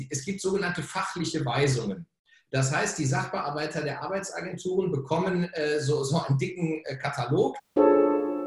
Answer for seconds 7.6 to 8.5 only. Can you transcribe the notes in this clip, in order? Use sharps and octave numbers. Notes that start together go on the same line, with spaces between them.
D4 F4 G#4 A4 C5 C#5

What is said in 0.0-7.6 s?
Es gibt sogenannte fachliche Weisungen. Das heißt, die Sachbearbeiter der Arbeitsagenturen bekommen äh, so, so einen dicken äh, Katalog.